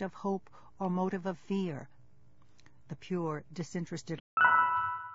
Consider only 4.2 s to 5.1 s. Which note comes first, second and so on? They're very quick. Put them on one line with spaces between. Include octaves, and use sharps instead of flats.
E6 F#6 B5